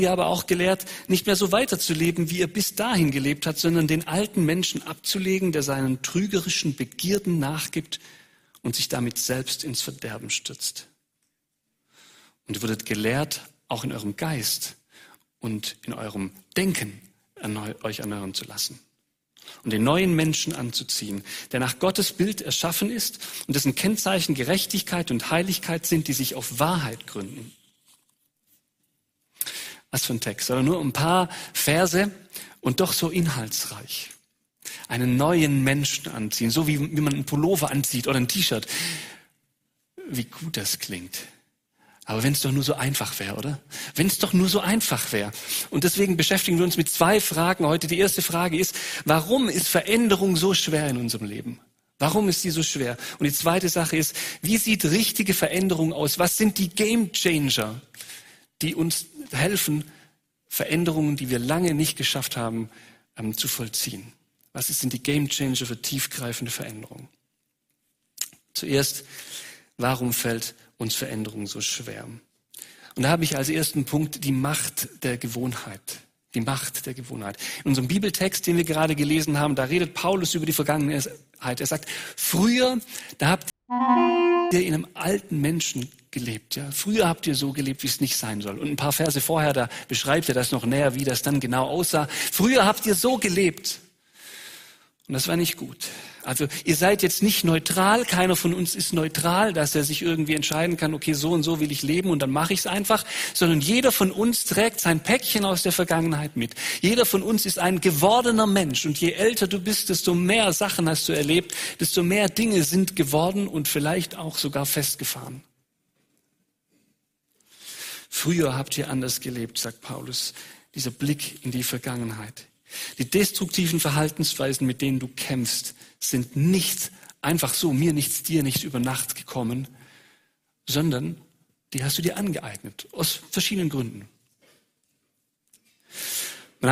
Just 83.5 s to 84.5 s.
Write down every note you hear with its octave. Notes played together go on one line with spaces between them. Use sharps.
B3
C4
B3
F4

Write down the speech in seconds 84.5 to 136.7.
ihr in einem alten Menschen gelebt. Ja? Früher habt ihr so gelebt, wie es nicht sein soll. Und ein paar Verse vorher, da beschreibt er das noch näher, wie das dann genau aussah. Früher habt ihr so gelebt. Und das war nicht gut. Also ihr seid jetzt nicht neutral, keiner von uns ist neutral, dass er sich irgendwie entscheiden kann, okay, so und so will ich leben und dann mache ich es einfach, sondern jeder von uns trägt sein Päckchen aus der Vergangenheit mit. Jeder von uns ist ein gewordener Mensch und je älter du bist, desto mehr Sachen hast du erlebt, desto mehr Dinge sind geworden und vielleicht auch sogar festgefahren. Früher habt ihr anders gelebt, sagt Paulus. Dieser Blick in die Vergangenheit. Die destruktiven Verhaltensweisen, mit denen du kämpfst, sind nicht einfach so, mir nichts, dir nichts über Nacht gekommen, sondern die hast du dir angeeignet, aus verschiedenen Gründen. Man